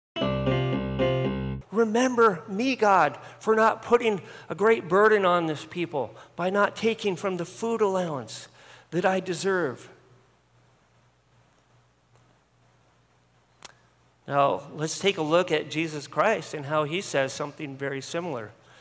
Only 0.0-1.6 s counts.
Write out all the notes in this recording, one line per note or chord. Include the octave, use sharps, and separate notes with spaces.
E4
C2 D4
C3 F3
C2
C3 F3
C2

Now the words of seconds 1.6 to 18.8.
Remember me, God, for not putting a great burden on this people by not taking from the food allowance that I deserve. Now, let's take a look at Jesus Christ and how he says something very similar.